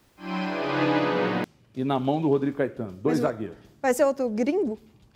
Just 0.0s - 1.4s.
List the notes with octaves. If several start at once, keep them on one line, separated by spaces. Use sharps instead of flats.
F#3 D4 E4 G5 C6 D#7
C#3 F3 D4 D#4 G#4 B4
A#2 F#3 G#3 B3 D#4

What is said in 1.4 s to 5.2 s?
E na mão do Rodrigo Caetano. Dois mas zagueiros. Vai ser outro gringo?